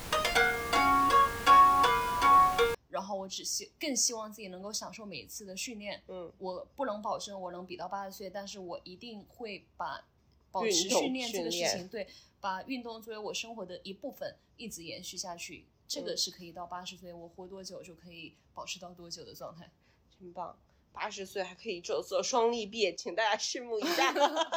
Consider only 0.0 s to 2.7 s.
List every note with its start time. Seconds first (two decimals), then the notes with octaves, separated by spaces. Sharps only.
0.13 D#5
0.25 F5
0.35 A#3 F#5
0.73 C#4 F#4 F5
1.10 A#3 C#5
1.47 C#4 F#4 C#5
1.83 A#3 B4
2.22 C#4 F#4
2.59 A#3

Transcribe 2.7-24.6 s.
然后我只希更希望自己能够享受每一次的训练。嗯，我不能保证我能比到八十岁，但是我一定会把保持训练这个事情，对，把运动作为我生活的一部分，一直延续下去。这个是可以到八十岁，我活多久就可以保持到多久的状态。真棒！八十岁还可以做做双立臂，请大家拭目以待。